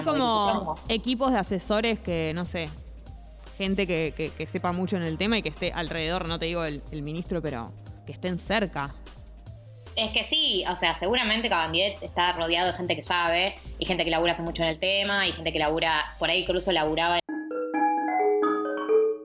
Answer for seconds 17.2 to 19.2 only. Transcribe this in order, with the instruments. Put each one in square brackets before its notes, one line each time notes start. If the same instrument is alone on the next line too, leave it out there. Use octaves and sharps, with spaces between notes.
[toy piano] D#4
B4
D#4 G#5
D#4
F#5
G#4
D#4 D#6
C#5
C#6
A4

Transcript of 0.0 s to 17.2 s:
como equipos de asesores que, no sé, gente que, que- que sepa mucho en el tema y que esté alrededor, no te digo el, el ministro, pero que estén cerca. Es que sí, o sea, seguramente Cabandier está rodeado de gente que sabe y gente que labura hace mucho en el tema y gente que labura, por ahí incluso laburaba